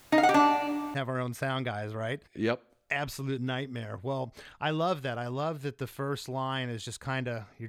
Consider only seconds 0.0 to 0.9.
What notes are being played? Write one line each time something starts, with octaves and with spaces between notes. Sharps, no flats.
D#4
F5
F#5
G4
D4